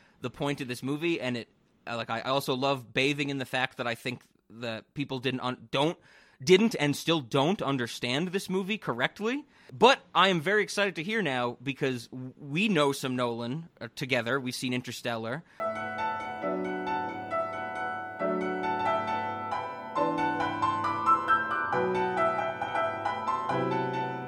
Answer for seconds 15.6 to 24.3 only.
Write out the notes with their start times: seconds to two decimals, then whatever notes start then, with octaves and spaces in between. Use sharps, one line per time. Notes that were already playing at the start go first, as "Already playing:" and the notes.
Already playing: A3 E5 F#5
15.75 F#5
15.98 F#5 A5
16.20 F#5
16.42 F#3 B3 D4 E5
16.64 F#5
16.87 F#5 A5
17.09 F#5
17.31 E5
17.53 F#5
17.75 F#5
18.19 F#3 A3 D4 E5
18.41 F#5
18.63 F#5 A5
18.79 A5
18.85 E5 G5
19.07 F#5 A5
19.51 G5 B5
19.95 E3 B3 D4 A5 C6
20.18 F#5 A5
20.40 G5 B5
20.62 A5 C6
20.84 B5 D6
21.06 C6 E6
21.28 E6 G6
21.51 D6 F#6
21.72 B2 F#3 B3 G5 B5
21.94 F#5 A5
22.17 E5 G5
22.38 E5 G5
22.61 G5
22.68 F#5
22.75 E5 G5
23.05 G5 B5
23.27 A5 C6
23.49 C3 F#3 B3 E4 G5 B5
23.71 F#5 A5
23.93 F#5 A5